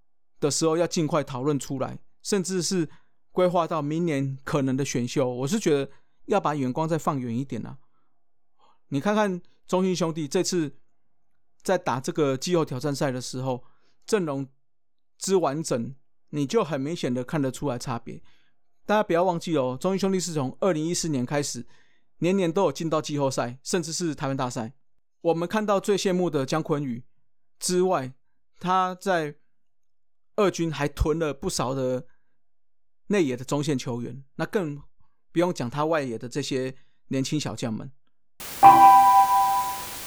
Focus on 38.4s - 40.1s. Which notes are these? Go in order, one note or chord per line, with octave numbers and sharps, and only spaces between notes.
G5 B5